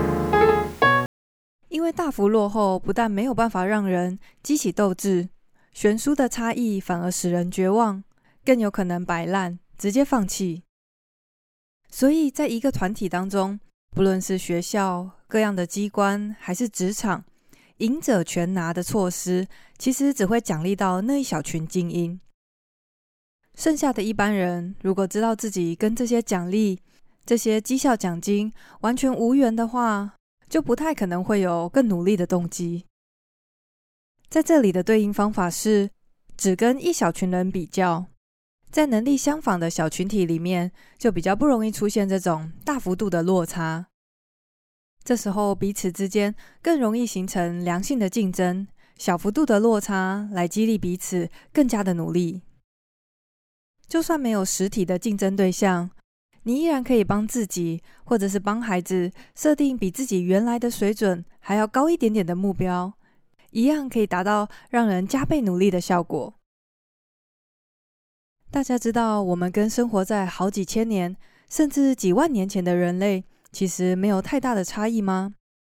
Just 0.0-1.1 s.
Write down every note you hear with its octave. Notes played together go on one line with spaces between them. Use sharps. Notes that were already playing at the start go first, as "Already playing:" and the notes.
Already playing: D#2 D3 F3 G#3
G#4
A4
G#4
B2 C#5